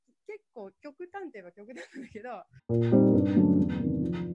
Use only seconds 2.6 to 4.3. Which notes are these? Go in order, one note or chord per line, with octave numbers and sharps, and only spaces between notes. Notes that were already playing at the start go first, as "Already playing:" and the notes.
A#2
G3 C4 D#4
G2
D3 F#3 A3 C#4
E2
C3 D#3
F3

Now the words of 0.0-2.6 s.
結構極端といえば極端なんだけど、